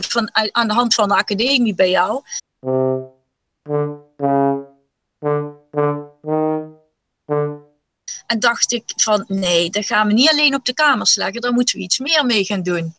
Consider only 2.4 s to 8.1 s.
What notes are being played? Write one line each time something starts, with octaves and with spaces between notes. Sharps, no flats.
C3
D3
C#3
D3
D3
D#3
D3